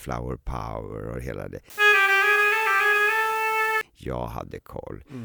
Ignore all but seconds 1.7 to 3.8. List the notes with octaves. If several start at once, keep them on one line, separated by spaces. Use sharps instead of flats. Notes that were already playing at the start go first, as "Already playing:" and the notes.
G#4
G4
G4
G#4
G#4
A4
G4
G#4
G#4
A4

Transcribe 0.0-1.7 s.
flower power och hela det.